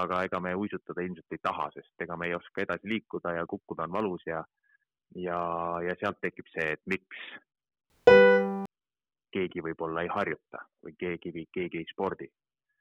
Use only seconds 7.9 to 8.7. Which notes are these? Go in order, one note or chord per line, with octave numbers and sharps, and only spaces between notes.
G3 B4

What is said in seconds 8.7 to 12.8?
keegi võib-olla ei harjuta või keegi, keegi ei spordi.